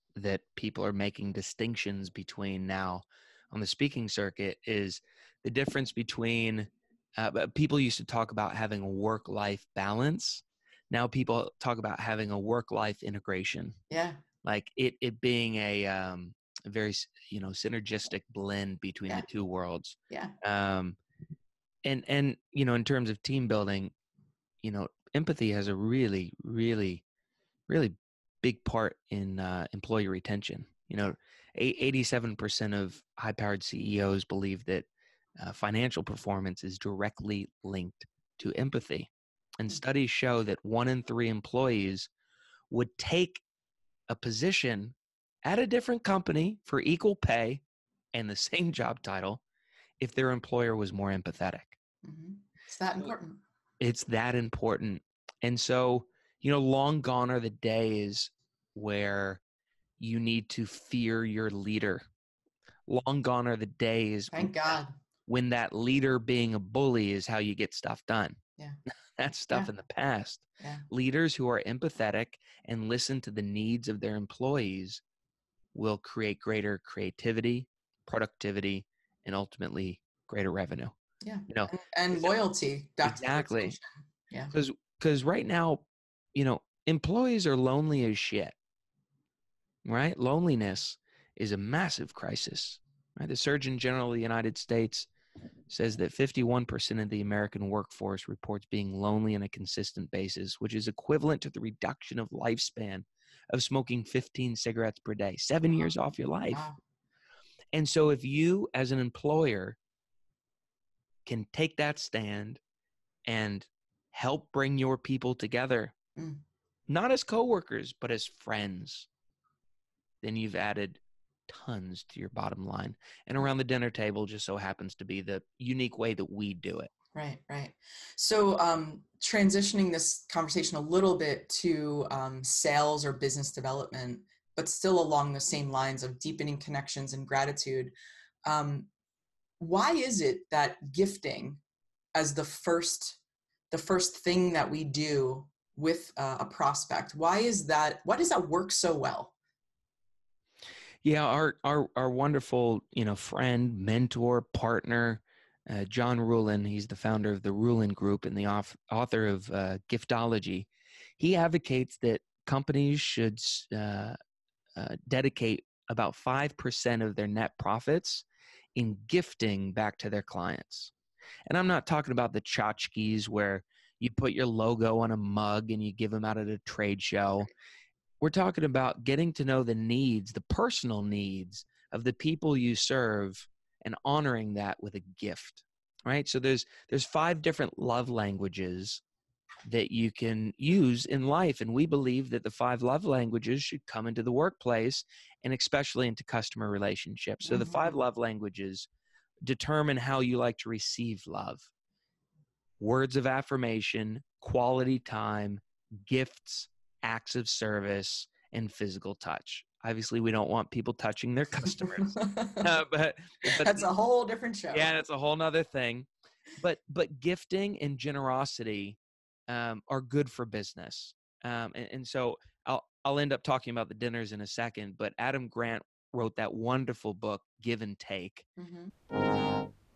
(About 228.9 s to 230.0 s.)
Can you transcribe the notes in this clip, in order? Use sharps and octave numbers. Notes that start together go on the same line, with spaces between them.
G1 G#2 C4 A#4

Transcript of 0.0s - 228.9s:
that people are making distinctions between now on the speaking circuit is the difference between uh, people used to talk about having a work life balance. Now people talk about having a work life integration. Yeah. Like it, it being a, um, a very, you know, synergistic blend between yeah. the two worlds. Yeah. Um, and, and, you know, in terms of team building, you know, empathy has a really, really really big part in uh, employee retention. You know, 87% of high powered CEOs believe that uh, financial performance is directly linked to empathy. And hmm. studies show that one in three employees would take a position at a different company for equal pay and the same job title if their employer was more empathetic. Mm-hmm. It's that important. It's that important. And so, you know, long gone are the days where you need to fear your leader. Long gone are the days. Thank God. When that leader being a bully is how you get stuff done. Yeah. That's stuff yeah. in the past. Yeah. Leaders who are empathetic and listen to the needs of their employees will create greater creativity, productivity, and ultimately greater revenue. Yeah. You know, and, and loyalty. exactly. Yeah. Because because right now you know, employees are lonely as shit, right? Loneliness is a massive crisis. Right? The Surgeon General of the United States says that 51% of the American workforce reports being lonely on a consistent basis, which is equivalent to the reduction of lifespan of smoking 15 cigarettes per day, seven years off your life. And so, if you as an employer can take that stand and help bring your people together Mm. Not as coworkers, but as friends. Then you've added tons to your bottom line. And around the dinner table just so happens to be the unique way that we do it. Right, right. So, um, transitioning this conversation a little bit to um, sales or business development, but still along the same lines of deepening connections and gratitude. Um, why is it that gifting as the first the first thing that we do with uh, a prospect? Why is that why does that work so well? Yeah our our our wonderful you know friend mentor partner uh, john ruhlin he's the founder of the ruhlin group and the author of uh, giftology. He advocates that companies should uh, uh dedicate about 5% of their net profits in gifting back to their clients. And i'm not talking about the tchotchkes where you put your logo on a mug and you give them out at a trade show. We're talking about getting to know the needs, the personal needs of the people you serve and honoring that with a gift. Right? So there's there's five different love languages that you can use in life and we believe that the five love languages should come into the workplace and especially into customer relationships. So mm-hmm. the five love languages determine how you like to receive love words of affirmation, quality time, gifts, acts of service, and physical touch. Obviously, we don't want people touching their customers, uh, but, but that's a whole different show. Yeah, that's a whole nother thing. But but gifting and generosity um, are good for business, um, and, and so I'll I'll end up talking about the dinners in a second. But Adam Grant wrote that wonderful book give and take mm-hmm.